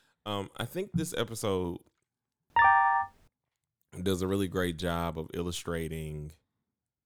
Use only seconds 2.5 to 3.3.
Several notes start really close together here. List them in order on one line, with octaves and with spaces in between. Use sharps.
A#5 A6 D6 G5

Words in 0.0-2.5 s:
Um, I think this episode